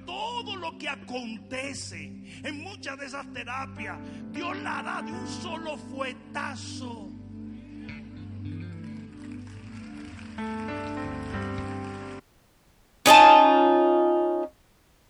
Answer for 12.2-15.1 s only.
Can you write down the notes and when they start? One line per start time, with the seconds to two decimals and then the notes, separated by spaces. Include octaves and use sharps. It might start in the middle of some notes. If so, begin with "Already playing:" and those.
13.06 C#4 D#4 F4 A5